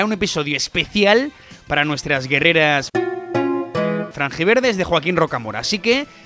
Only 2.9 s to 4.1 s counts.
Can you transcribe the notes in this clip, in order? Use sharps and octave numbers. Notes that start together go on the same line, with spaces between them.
F4 F#4
C#4 F4
E3 G#3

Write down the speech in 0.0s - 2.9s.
un episodio especial para nuestras guerreras